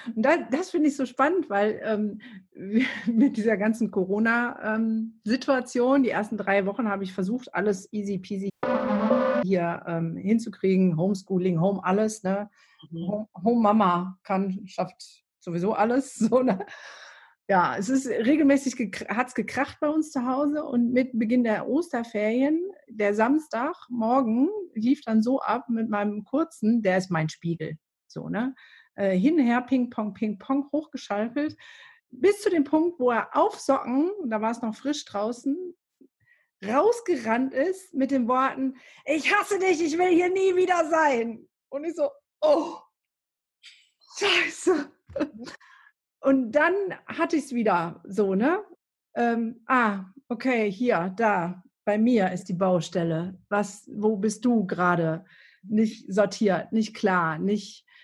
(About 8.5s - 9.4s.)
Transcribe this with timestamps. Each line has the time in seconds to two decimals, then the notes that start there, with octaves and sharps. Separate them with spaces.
8.63 B3 C5 D5
8.75 A3
8.87 G#3
8.99 A3
9.10 B3 C5 D5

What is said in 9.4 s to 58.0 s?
hier ähm, hinzukriegen, Homeschooling, Home alles, ne? Mhm. Home, Home Mama kann, schafft sowieso alles, so, ne? Ja, es ist regelmäßig hat es gekracht bei uns zu Hause und mit Beginn der Osterferien, der Samstagmorgen lief dann so ab mit meinem kurzen, der ist mein Spiegel, so ne, äh, hinher, Ping Pong, Ping Pong hochgeschaltet, bis zu dem Punkt, wo er auf Socken, da war es noch frisch draußen, rausgerannt ist mit den Worten, ich hasse dich, ich will hier nie wieder sein. Und ich so, oh, scheiße. Und dann hatte ich es wieder so, ne? Ähm, ah, okay, hier, da, bei mir ist die Baustelle. Was, wo bist du gerade? Nicht sortiert, nicht klar, nicht,